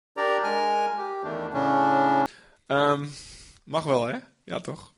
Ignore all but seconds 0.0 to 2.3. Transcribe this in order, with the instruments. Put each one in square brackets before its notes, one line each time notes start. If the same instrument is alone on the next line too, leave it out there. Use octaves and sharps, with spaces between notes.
[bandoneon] D4 G4 A#4 D5 A#5
G#3 A#4 G#5 F6
G4
E2 D#3 A3 D4
A2 C#3 C#4 D4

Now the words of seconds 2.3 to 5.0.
Um, mag wel, hè? Ja, toch?